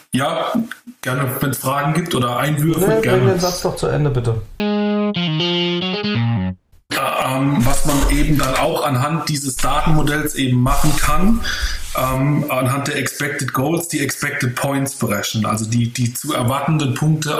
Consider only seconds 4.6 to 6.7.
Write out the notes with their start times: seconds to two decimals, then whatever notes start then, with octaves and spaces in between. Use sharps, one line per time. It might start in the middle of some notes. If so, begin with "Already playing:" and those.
Already playing: G#3
5.16 F3
5.27 D#3
5.40 F3
5.82 F#3
5.93 G#3
6.04 G#3
6.15 A#2
6.37 F#2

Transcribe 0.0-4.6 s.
ja, gerne, wenn es Fragen gibt oder Einwürfe, nee, gerne. den Satz doch zu Ende, bitte.